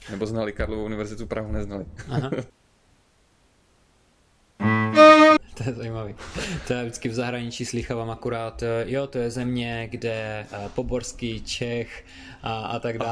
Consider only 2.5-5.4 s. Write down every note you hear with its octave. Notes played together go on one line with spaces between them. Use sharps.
A2
D#4 D#5